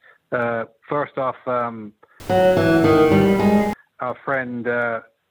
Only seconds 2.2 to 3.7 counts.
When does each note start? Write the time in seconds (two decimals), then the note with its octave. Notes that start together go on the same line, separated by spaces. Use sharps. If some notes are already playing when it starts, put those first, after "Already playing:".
2.29 F#3
2.57 E3
2.84 D#3
3.11 G3
3.39 G#3